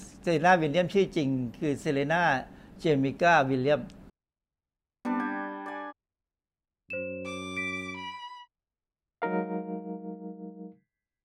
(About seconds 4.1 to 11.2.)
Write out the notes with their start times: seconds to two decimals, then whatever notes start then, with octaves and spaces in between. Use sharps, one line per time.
5.05 G3 B3 C4 D4
5.20 G5 G#6
5.66 D5 G#5
6.90 F#2 C5 E7
7.25 D6
7.57 B6 D7
7.96 B5
9.22 F#3 G#3 D#4 A#4 F5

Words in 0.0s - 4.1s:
เซเรนาวิลเลียมชื่อจริง คือเซเรนาเจมิก้าวิลเลียม